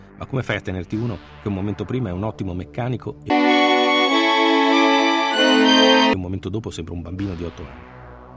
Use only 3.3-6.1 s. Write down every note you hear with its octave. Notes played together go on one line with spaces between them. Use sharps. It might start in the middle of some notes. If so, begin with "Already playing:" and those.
Already playing: B3 D4 F#4
C#6
C#4 E4 A4
D6
A3 C4 D#4 F#6
G6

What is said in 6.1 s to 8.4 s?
un momento dopo sembra un bambino di 8 anni?